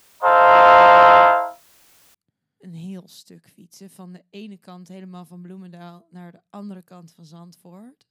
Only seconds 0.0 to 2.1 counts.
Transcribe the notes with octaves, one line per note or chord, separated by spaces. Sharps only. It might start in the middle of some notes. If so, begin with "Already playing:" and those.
E4 A4 C5 D#5 F5 A#5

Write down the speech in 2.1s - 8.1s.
Een heel stuk fietsen. Van de ene kant helemaal van Bloemendaal naar de andere kant van Zandvoort.